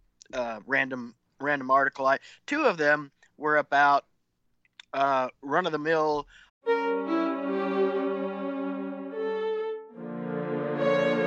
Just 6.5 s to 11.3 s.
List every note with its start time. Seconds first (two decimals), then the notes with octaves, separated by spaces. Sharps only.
6.66 G3 C#4 A#4
7.07 E4
7.48 G4
9.13 A4
9.96 D3 F3 A#3
10.78 C#5